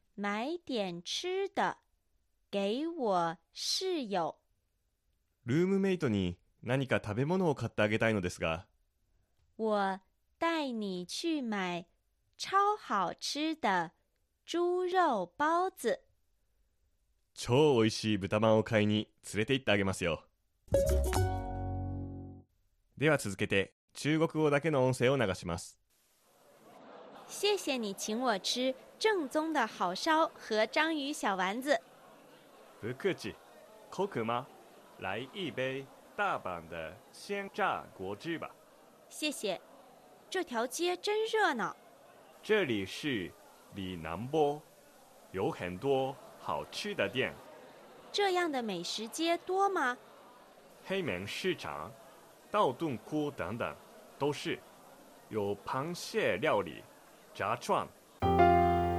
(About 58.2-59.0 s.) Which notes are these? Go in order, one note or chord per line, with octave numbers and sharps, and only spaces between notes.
F2 G4 G5
F4 F5